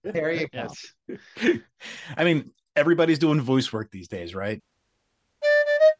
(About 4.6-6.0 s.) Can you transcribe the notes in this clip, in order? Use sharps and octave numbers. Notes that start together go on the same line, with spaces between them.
D5
D5
D#5